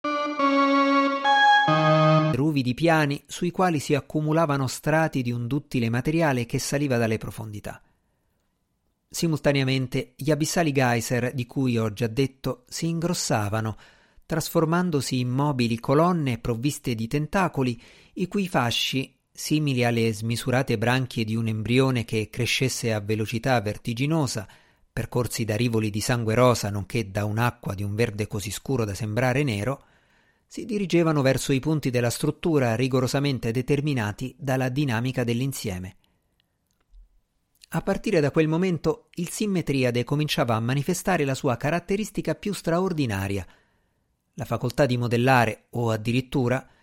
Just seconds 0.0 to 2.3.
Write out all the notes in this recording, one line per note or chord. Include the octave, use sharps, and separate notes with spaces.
D4
C#4
G#5
D#3